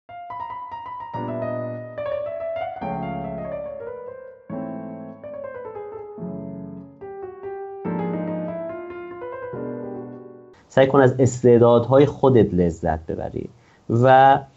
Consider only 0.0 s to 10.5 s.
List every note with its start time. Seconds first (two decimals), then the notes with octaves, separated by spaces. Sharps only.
0.09 F5
0.30 B5
0.40 A#5
0.50 B5
0.72 A#5
0.86 B5
1.00 A#5
1.14 A#2 G3 B3 D4 A#5
1.28 E5
1.42 D#5
1.98 D5
2.06 C#5
2.12 D5
2.26 E5
2.40 E5
2.56 F5
2.61 F#5
2.76 F#5
2.81 C#2 C#3 F3 A3 C#4 G5
3.03 F5
3.24 E5
3.38 D#5
3.45 C#5
3.52 D5
3.66 C#5
3.80 A#4
3.87 B4
4.08 C5
4.49 G#2 E3 A3 C4 C#5
5.24 D5
5.34 C#5
5.44 C5
5.55 B4
5.65 A4
5.75 G#4
5.92 A4
5.97 G#4
6.18 F#2 C#3 E3 A3
7.01 G4
7.22 F#4
7.43 G4
7.85 G#2 F3 A#3 D4 A4
7.99 G#4
8.13 D#4
8.27 D#4
8.48 E4
8.69 F4
8.90 F4
9.11 F4
9.21 B4
9.32 C5
9.42 B4
9.53 B2 G#3 B3 D4 A#4
9.83 G4
9.95 F#4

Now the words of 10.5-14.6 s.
سعی کن از استعدادهای خودت لذت ببری. و